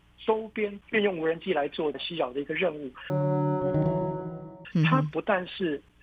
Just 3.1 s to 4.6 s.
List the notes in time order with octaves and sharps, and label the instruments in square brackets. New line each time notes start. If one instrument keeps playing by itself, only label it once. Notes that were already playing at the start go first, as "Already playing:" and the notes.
Already playing: [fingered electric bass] D3 [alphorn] F#3
[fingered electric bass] C#3 [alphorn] F#3
[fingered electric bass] D#3
E3